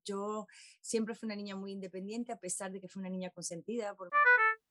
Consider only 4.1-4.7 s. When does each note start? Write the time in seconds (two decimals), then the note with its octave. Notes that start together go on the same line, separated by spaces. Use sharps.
4.13 D5
4.25 B4
4.38 A4